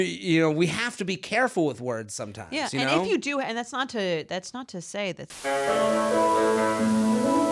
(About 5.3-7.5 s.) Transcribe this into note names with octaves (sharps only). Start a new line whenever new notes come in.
C#3
A3 D5
A2
E4 B4
A2 A4
A2
A2 A3
A3 E4
B3
C#4 E4
D4